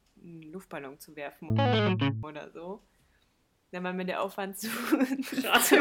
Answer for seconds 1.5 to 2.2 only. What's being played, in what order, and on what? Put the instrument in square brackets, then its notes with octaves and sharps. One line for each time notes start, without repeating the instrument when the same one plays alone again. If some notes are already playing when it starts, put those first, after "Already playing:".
Already playing: [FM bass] A2
[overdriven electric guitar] C#4
B3
A3
G#3
F#3
C#3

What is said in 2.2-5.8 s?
oder so. Dann war mir der Aufwand zu Krasse,